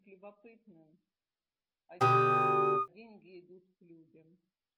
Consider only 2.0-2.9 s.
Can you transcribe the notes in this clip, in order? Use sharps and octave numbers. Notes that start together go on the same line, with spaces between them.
B2 D3 G4 D#6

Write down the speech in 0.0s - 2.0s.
к любопытным, а